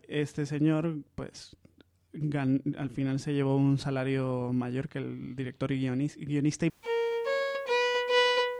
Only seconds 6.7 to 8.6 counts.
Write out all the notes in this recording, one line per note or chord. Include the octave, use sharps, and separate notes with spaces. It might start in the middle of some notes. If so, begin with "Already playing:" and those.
A#4
C#5
B4
B4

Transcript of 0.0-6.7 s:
Este señor, pues, gan- al final se llevó un salario mayor que el director y guionis- guionista y